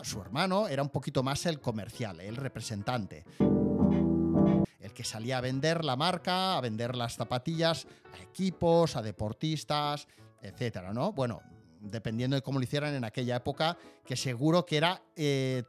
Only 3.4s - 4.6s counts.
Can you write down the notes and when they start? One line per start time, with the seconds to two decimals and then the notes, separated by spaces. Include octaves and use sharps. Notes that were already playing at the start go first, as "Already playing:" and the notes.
Already playing: E1 E2 D3 G3 D4
3.79 E2 E3 G3
4.34 G1 G2 E3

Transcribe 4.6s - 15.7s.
el que salía a vender la marca, a vender las zapatillas a equipos, a deportistas, etcétera, ¿no? Bueno, dependiendo de cómo lo hicieran en aquella época, que seguro que era eh,